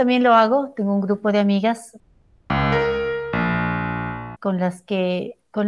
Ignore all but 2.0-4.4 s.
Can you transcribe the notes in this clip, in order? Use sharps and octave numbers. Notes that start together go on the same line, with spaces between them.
C#2
A#4
A#1